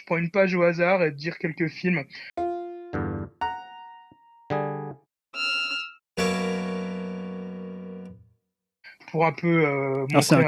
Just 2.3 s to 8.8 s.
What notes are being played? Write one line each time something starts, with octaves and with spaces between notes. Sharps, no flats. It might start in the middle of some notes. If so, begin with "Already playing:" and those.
F4
E2 G2 D3
F#5 A#5
D3 G3 G#4
E6 F6
F#2 B2 A#3 C#5 E5 A5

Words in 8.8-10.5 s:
pour un peu. Euh, c'est un peu.